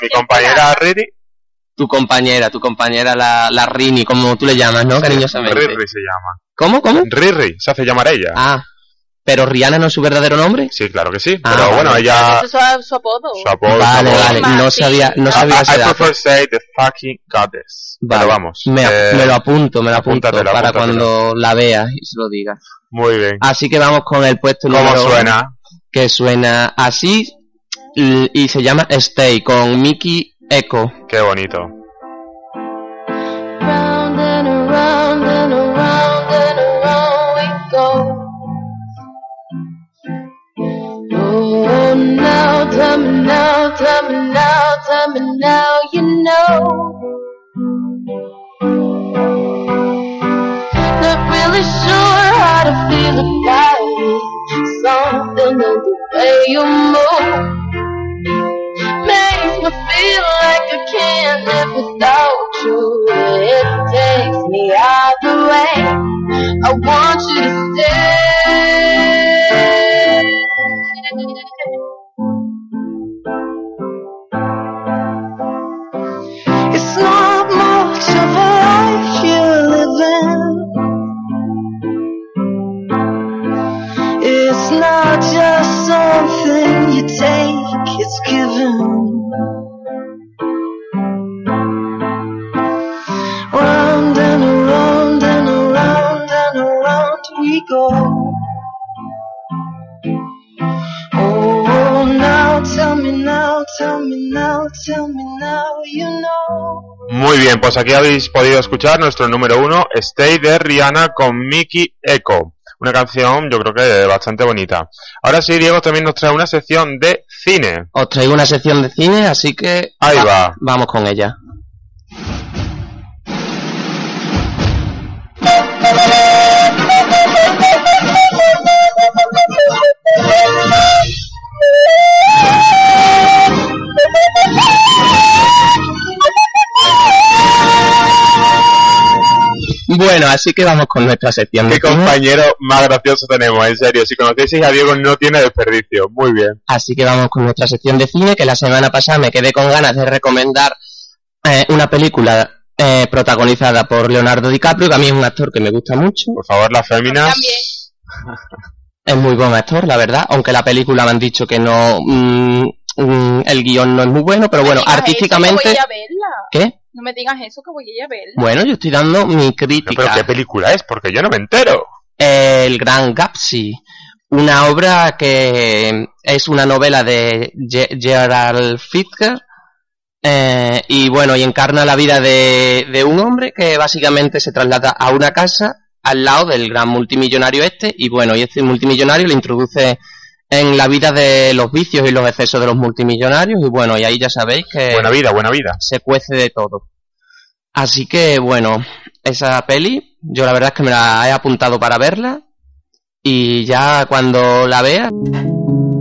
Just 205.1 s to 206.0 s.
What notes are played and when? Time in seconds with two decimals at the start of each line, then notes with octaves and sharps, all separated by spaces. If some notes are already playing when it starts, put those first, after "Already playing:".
Already playing: G#3
205.21 C#3
205.45 E3
205.67 C#3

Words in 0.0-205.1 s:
mi compañera Riri, Tu compañera, tu compañera la, la Rini, como tú le llamas, ¿no? Cariñosamente. Riri se llama. ¿Cómo, cómo? Riri, se hace llamar ella. Ah, pero Rihanna no es su verdadero nombre. Sí, claro que sí. Ah, pero bueno, vale. ella. Eso es su apodo. Su apodo. Vale, su apodo. vale, no sabía, no I- sabía I, ese I dato. prefer say the fucking goddess. Vale, Pero vamos. me, eh, me lo apunto, me lo apunto apúntatelo, para apúntatelo. cuando la veas y se lo digas. Muy bien. Así que vamos con el puesto ¿Cómo número uno, suena? que suena así y, y se llama Stay con Mickey Echo. Qué bonito. Oh, now tell me now, tell me now, tell me now, you know. Not really sure how to feel about it. Something in the way you move makes me feel like I can't live without you. It takes me out the way. I want you to stay. Muy bien, pues aquí habéis podido escuchar nuestro número uno, Stay de Rihanna con Mickey Echo. Una canción, yo creo que bastante bonita. Ahora sí, Diego también nos trae una sección de cine. Os traigo una sección de cine, así que Ahí va. vamos con ella. Bueno, así que vamos con nuestra sección de Qué cine. compañero más gracioso tenemos, en serio. Si conocéis a Diego no tiene desperdicio. Muy bien. Así que vamos con nuestra sección de cine, que la semana pasada me quedé con ganas de recomendar eh, una película eh, protagonizada por Leonardo DiCaprio, que a mí es un actor que me gusta mucho. Por favor, las féminas. También. Es muy buen actor, la verdad, aunque la película me han dicho que no... mm, mm, el guion no es muy bueno, pero bueno, artísticamente... Voy a verla. ¿Qué? No me digas eso, que voy a ir a verla. Bueno, yo estoy dando mi crítica. pero ¿qué película es? Porque yo no me entero. El Gran Gatsby, una obra que es una novela de Ge- Gerald Fitzgerald eh, y bueno, y encarna la vida de, de un hombre que básicamente se traslada a una casa al lado del gran multimillonario este y bueno, y este multimillonario le introduce en la vida de los vicios y los excesos de los multimillonarios y bueno, y ahí ya sabéis que Buena vida, buena vida. se cuece de todo. Así que bueno, esa peli, yo la verdad es que me la he apuntado para verla. Y ya cuando la vea,